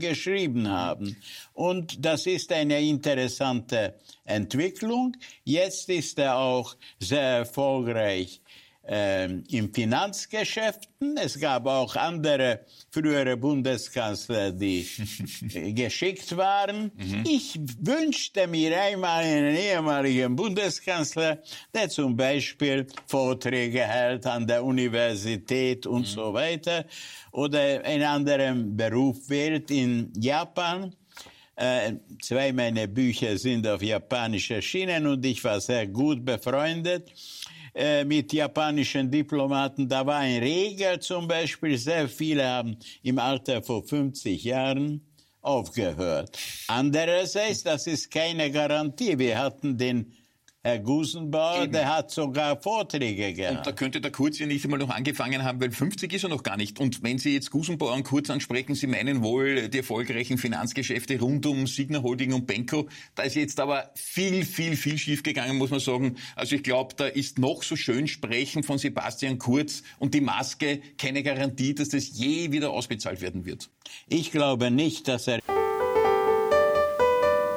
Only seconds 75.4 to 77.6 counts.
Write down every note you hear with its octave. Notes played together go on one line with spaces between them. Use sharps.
G4
A4
B4
A4
G4
A4
D5
D5
B4
D5